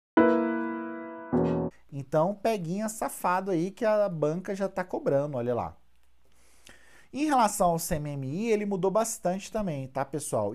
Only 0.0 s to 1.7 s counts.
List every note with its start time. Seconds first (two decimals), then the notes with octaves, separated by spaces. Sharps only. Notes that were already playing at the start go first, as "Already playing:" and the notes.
0.17 A#3 E4 B4
1.32 E2 B2 A#3 C#4